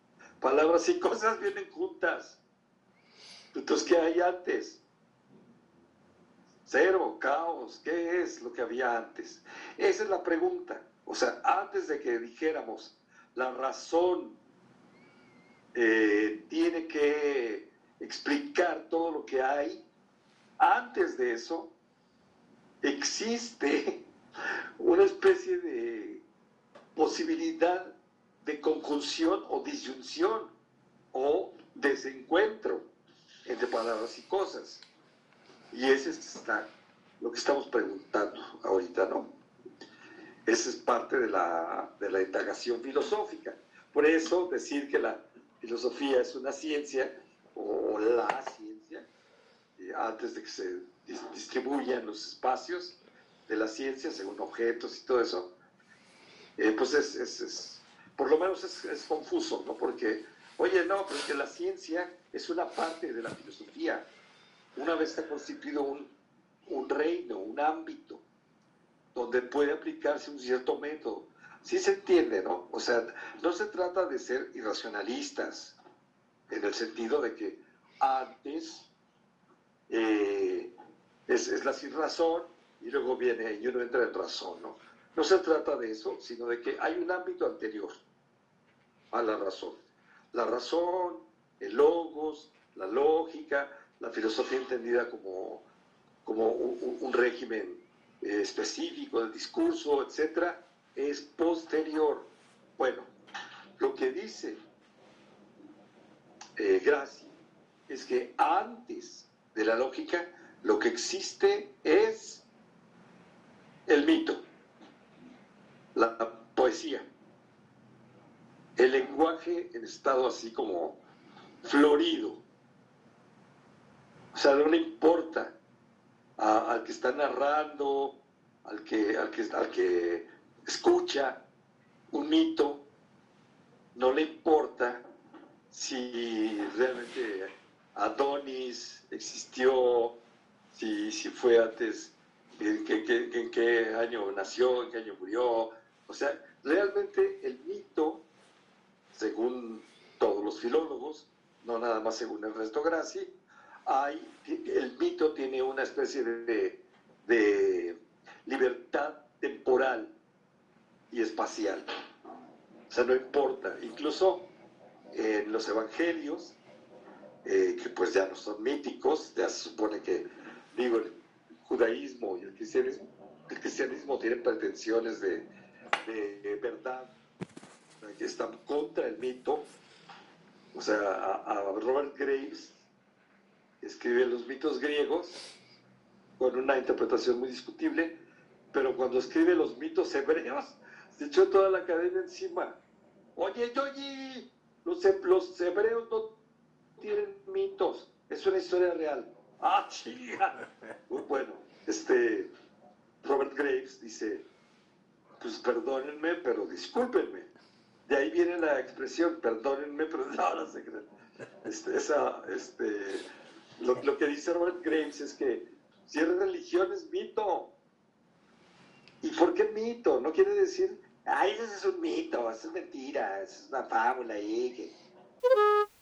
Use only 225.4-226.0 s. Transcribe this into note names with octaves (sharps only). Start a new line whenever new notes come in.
B4
C5
G#4